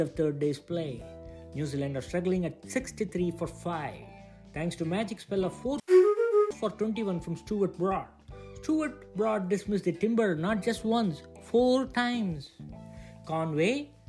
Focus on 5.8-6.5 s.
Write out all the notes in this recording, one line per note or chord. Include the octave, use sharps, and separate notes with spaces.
F#4
G#4
A#4
G#4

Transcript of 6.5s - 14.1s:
for 21 from Stuart Broad. Stuart Broad dismissed the timber not just once, four times. Conway,